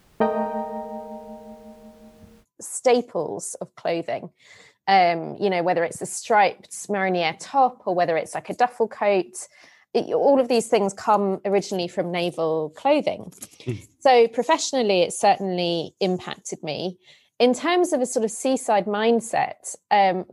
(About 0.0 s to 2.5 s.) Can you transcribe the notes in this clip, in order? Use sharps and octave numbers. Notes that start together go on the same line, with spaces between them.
A3 A#4 D#5 G5 A#5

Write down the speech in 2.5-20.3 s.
staples of clothing, um, you know, whether it's a striped mariniere top or whether it's like a duffel coat, it, all of these things come originally from naval clothing. Hmm. so professionally, it certainly impacted me. In terms of a sort of seaside mindset, um,